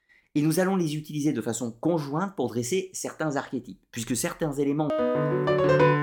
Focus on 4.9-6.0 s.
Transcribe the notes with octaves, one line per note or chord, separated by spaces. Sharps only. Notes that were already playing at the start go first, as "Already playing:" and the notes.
Already playing: D#4
B3
D3
F#3
F#3 D5
C#5
D3 C5
D3 B4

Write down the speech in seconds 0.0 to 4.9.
et nous allons les utiliser de façon conjointe pour dresser certains archétypes, puisque certains éléments